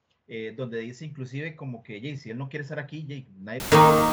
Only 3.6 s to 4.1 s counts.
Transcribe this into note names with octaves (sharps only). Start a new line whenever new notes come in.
D#3 A#3 D#4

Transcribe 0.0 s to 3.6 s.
Eh, donde dice inclusive como que, Jay, si él no quiere estar aquí, Jay, nadie